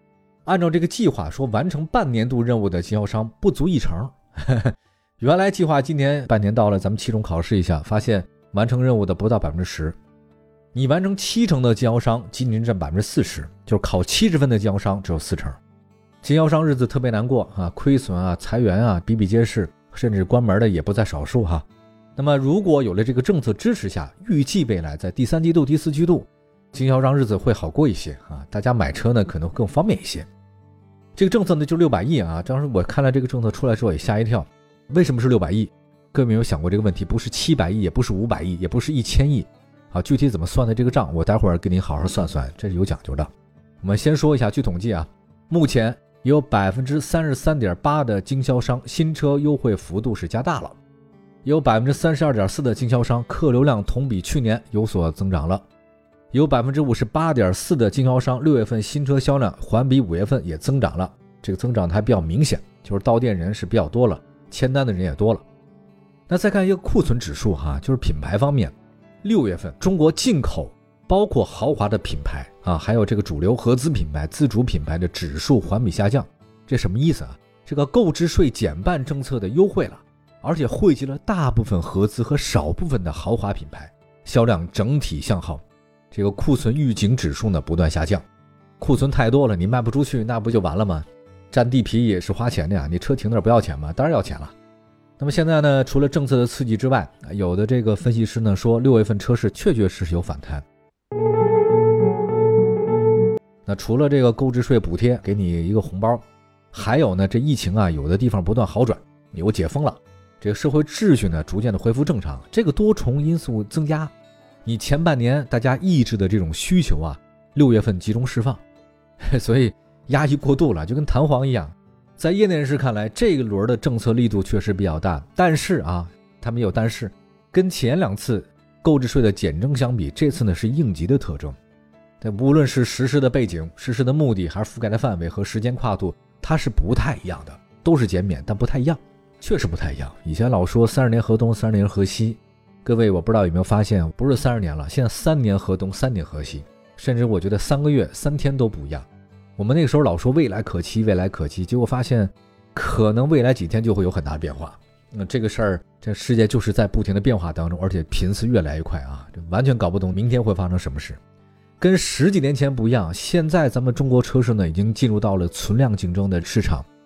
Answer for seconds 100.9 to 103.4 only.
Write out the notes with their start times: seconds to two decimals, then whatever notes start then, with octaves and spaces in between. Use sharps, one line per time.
101.12 A#2 G#4
101.19 A4
101.26 G#4
101.34 A4
101.41 F#3 G#4
101.48 A4
101.56 G#4
101.70 A#2 A4
102.00 F#3 G#4
102.29 A#2 A4
102.58 F#3
102.77 G#4
102.87 A#2 A4
103.17 F#3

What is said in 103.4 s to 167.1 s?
那除了这个购置税补贴给你一个红包，还有呢，这疫情啊，有的地方不断好转，有解封了，这个社会秩序呢逐渐的恢复正常，这个多重因素增加，你前半年大家抑制的这种需求啊，六月份集中释放，所以压抑过度了，就跟弹簧一样，在业内人士看来，这个轮的政策力度确实比较大，但是啊，他们有但是，跟前两次购置税的减征相比，这次呢是应急的特征。但无论是实施的背景、实施的目的，还是覆盖的范围和时间跨度，它是不太一样的，都是减免，但不太一样，确实不太一样。以前老说三十年河东，三十年河西，各位我不知道有没有发现，不是三十年了，现在三年河东，三年河西，甚至我觉得三个月、三天都不一样。我们那个时候老说未来可期，未来可期，结果发现可能未来几天就会有很大变化。那这个事儿，这世界就是在不停的变化当中，而且频次越来越快啊，这完全搞不懂明天会发生什么事。跟十几年前不一样，现在咱们中国车市呢已经进入到了存量竞争的市场，